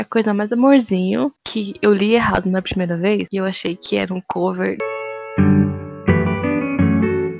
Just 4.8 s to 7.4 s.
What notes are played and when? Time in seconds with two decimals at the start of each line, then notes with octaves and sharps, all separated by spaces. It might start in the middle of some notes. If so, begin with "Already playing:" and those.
Already playing: A4 C#5
5.38 F#2 D3 G3
6.08 F#2 E3 A3 G4 B4
6.26 G4 B4
6.43 B3 D4
6.61 C#4
6.79 F#2 E3 A3 C#4
7.02 F#4 A4